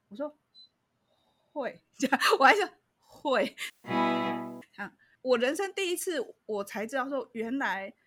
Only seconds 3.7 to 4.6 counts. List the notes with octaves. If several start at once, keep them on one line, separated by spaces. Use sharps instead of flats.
B2 G3 B3 E4 G#4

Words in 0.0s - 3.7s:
我说会，这样我还说会。